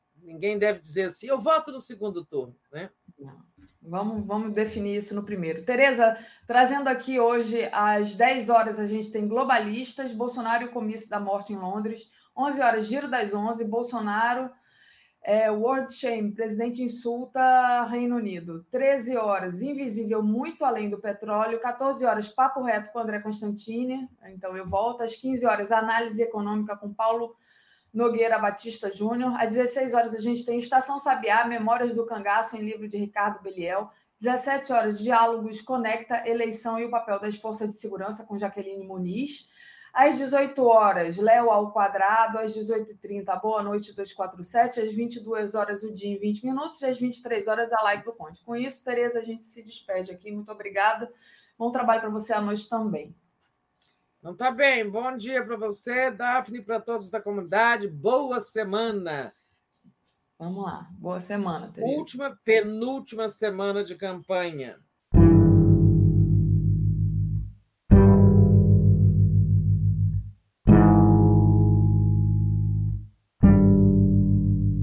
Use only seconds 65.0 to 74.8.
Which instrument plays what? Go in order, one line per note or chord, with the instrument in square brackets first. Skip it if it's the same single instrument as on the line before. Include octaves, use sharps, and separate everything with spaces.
[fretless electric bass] G#1 G2 E3
G#1 G2 G3
G#1 G#2 E3
G#1 G2 G3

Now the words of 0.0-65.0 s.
ninguém deve dizer assim, eu voto no segundo turno, né? Não. Vamos, vamos definir isso no primeiro. Tereza, trazendo aqui hoje às 10 horas a gente tem globalistas, Bolsonaro e o comício da morte em Londres, 11 horas, giro das 11, Bolsonaro, é, World Shame, presidente insulta Reino Unido, 13 horas, invisível muito além do petróleo, 14 horas, papo reto com André Constantini, então eu volto, às 15 horas, análise econômica com Paulo Nogueira Batista Júnior. Às 16 horas a gente tem Estação Sabiá, Memórias do Cangaço, em livro de Ricardo Beliel. 17 horas, Diálogos, Conecta, Eleição e o papel das Forças de Segurança com Jaqueline Muniz. Às 18 horas, Léo ao quadrado. Às 18h30, Boa Noite 247. Às 22 horas, o dia em 20 minutos. E às 23 horas, a live do Conte. Com isso, Tereza, a gente se despede aqui. Muito obrigada. Bom trabalho para você à noite também. Então tá bem, bom dia para você, Daphne, para todos da comunidade, boa semana. Vamos lá, boa semana. Tereza. Última, penúltima semana de campanha,